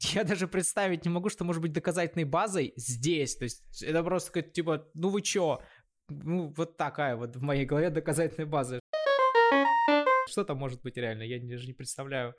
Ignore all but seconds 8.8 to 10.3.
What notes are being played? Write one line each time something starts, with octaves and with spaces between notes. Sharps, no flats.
D#5
C#5
C5
A#4
C#4
A#5
D4
C5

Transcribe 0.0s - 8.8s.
я даже представить не могу, что может быть доказательной базой здесь. То есть это просто типа, ну вы чё, ну, вот такая вот в моей голове доказательная база.